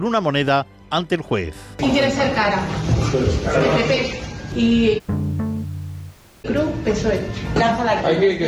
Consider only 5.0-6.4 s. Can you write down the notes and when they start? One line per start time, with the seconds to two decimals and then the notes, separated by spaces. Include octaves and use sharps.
5.09 F#2 D3 G#3
5.39 A3